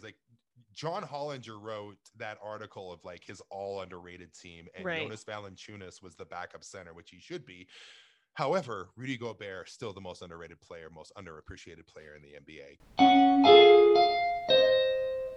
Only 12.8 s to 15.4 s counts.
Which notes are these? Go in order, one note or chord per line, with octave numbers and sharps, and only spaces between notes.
C#4 F#5
F4 G#4 A4 F5 G#5
F5
C5 D#5